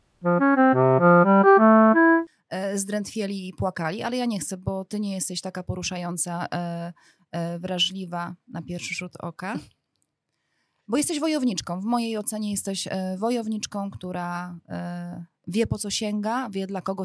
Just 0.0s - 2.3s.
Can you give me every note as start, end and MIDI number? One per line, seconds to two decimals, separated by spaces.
0.24 0.37 53
0.40 0.53 61
0.56 0.69 60
0.74 0.98 48
1.00 1.22 53
1.25 1.43 55
1.44 1.58 67
1.59 1.90 57
1.94 2.17 64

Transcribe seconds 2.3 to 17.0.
e, zdrętwieli i płakali, ale ja nie chcę, bo Ty nie jesteś taka poruszająca, e, e, wrażliwa na pierwszy rzut oka. Bo jesteś wojowniczką. W mojej ocenie jesteś e, wojowniczką, która e, wie po co sięga, wie dla kogo